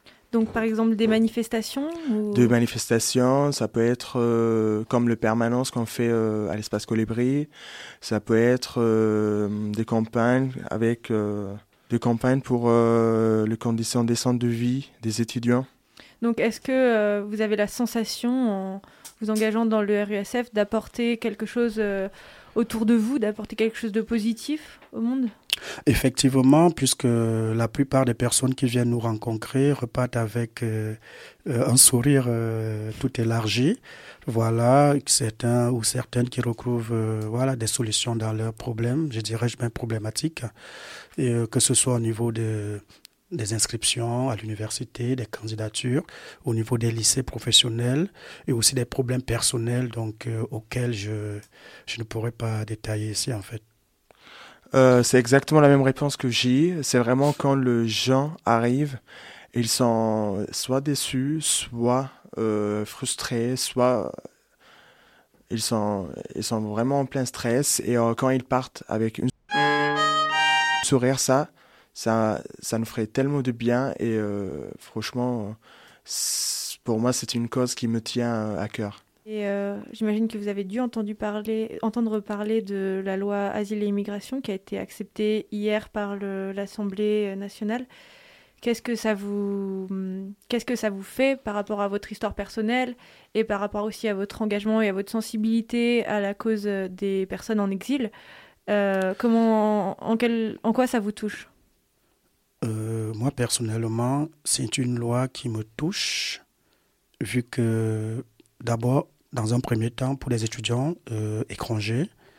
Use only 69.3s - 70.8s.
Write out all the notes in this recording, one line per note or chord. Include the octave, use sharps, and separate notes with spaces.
D3 G#5
D#5
G5 A#5